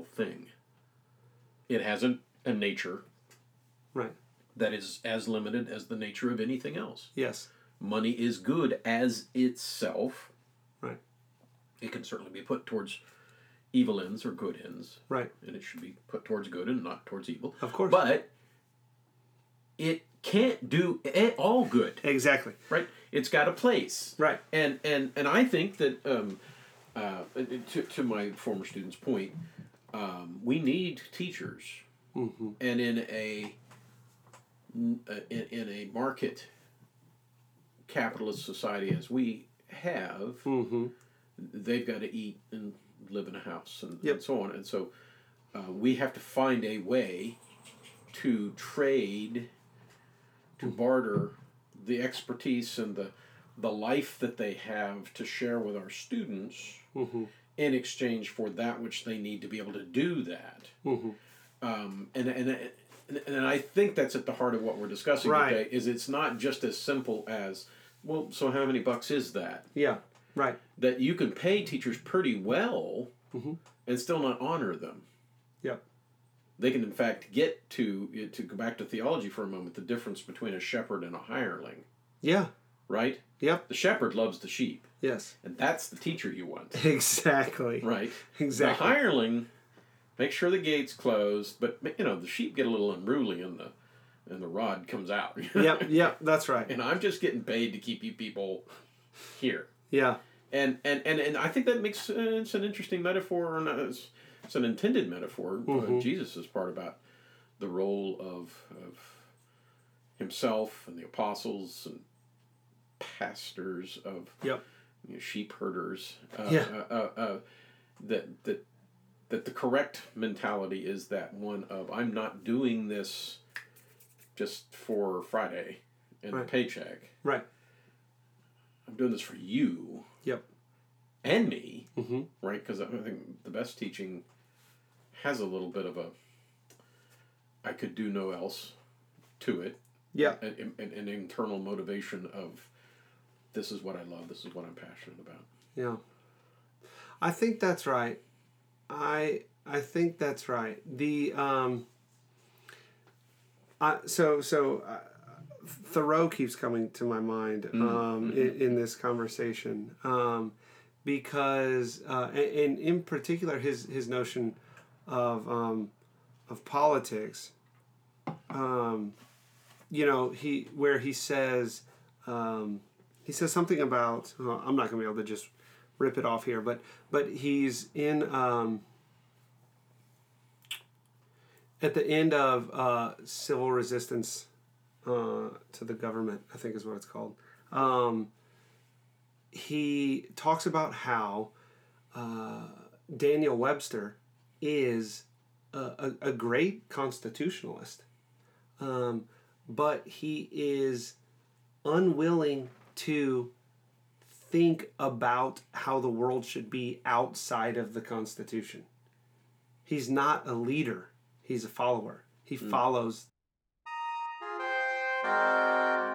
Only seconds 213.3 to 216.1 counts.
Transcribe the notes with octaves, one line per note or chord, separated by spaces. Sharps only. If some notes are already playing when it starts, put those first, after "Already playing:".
A#5 D#6
F4 G#4
C5 G5
G#3 C4 F#4 A#4 D5 G5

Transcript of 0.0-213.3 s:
thing. It has a, a nature Right. that is as limited as the nature of anything else. Yes. Money is good as itself. Right. It can certainly be put towards evil ends or good ends, Right. and it should be put towards good and not towards evil. Of course. But it can't do a- all good, Exactly. right? It's got a place, Right. And and and I think that um, uh, to to my former student's point, um, we need teachers, Mm-hmm. and in a in, in a market capitalist society as we have, Mm-hmm. they've got to eat and live in a house and, Yep. and so on. And so uh, we have to find a way to trade, to barter the expertise and the the life that they have to share with our students in exchange for that which they need to be able to do that. Um, and, and and and I think that's at the heart of what we're discussing Right. today. Is it's not just as simple as well. So how many bucks is that? Yeah. Right. that you can pay teachers pretty well Mm-hmm. and still not honor them. Yep. They can, in fact, get to to go back to theology for a moment. The difference between a shepherd and a hireling. Yeah. right? Yep. The shepherd loves the sheep, Yes. and that's the teacher you want, Exactly. right? Exactly. The hireling, make sure the gate's closed, but you know the sheep get a little unruly and the and the rod comes out. Yep. Yep. That's right. and I'm just getting paid to keep you people here. Yeah. and and and, and I think that makes uh, it's an interesting metaphor, and uh, it's, it's an intended metaphor. Uh, Jesus part about the role of of himself and the apostles and pastors of Yep. you know, sheep herders. Uh, Yeah. Uh, uh, uh, that that that the correct mentality is that one of I'm not doing this just for Friday and Right. the paycheck. Right. I'm doing this for you Yep. And me, Mm-hmm. right? Because I think the best teaching has a little bit of a I could do no else to it, Yeah. an, an, an internal motivation of this is what I love, this is what I'm passionate about. Yeah. I think that's right. I I think that's right. The um I so so uh, Thoreau keeps coming to my mind um, in, in this conversation um, because uh, and, in particular his his notion of um, of politics um, you know he where he says um, he says something about well, I'm not going to be able to just rip it off here but but he's in um, at the end of uh, civil resistance uh, to the government I think is what it's called. Um, he talks about how uh, Daniel Webster is a, a, a great constitutionalist um, but he is unwilling to think about how the world should be outside of the Constitution. He's not a leader, he's a follower. He follows